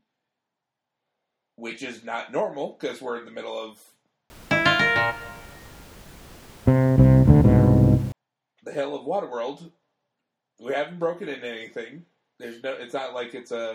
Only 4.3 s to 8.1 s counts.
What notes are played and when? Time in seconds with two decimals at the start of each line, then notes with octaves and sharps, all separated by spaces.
4.51 E4
4.65 F4
4.79 A#4
4.96 A#2
6.67 C3
6.98 C2 C3
7.25 E1 D2 D3
7.44 C2 G#2 B2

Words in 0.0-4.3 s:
which is not normal because we're in the middle of